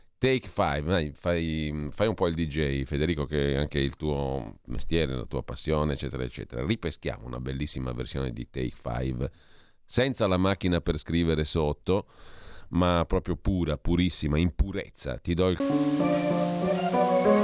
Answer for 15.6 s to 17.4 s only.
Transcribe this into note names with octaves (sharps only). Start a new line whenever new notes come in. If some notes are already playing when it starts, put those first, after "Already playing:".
Already playing: C#4
D3
F3 D5
F3
F#3 D5
F5
B3 D5
C#5
G#3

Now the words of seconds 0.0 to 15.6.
Take 5, fai, fai, un po' il DJ, Federico, che è anche il tuo mestiere, la tua passione, eccetera, eccetera. Ripeschiamo una bellissima versione di Take 5 senza la macchina per scrivere sotto, ma proprio pura, purissima, in purezza. Ti do il